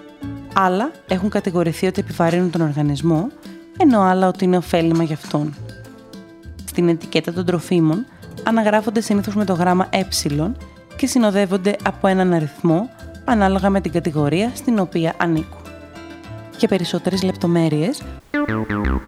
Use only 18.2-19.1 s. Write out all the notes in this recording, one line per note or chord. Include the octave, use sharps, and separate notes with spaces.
D4
A2
G#2
C2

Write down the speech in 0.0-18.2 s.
Άλλα έχουν κατηγορηθεί ότι επιβαρύνουν τον οργανισμό, ενώ άλλα ότι είναι ωφέλιμα για αυτόν. Στην ετικέτα των τροφίμων αναγράφονται συνήθως με το γράμμα ε και συνοδεύονται από έναν αριθμό ανάλογα με την κατηγορία στην οποία ανήκουν. Για περισσότερες λεπτομέρειες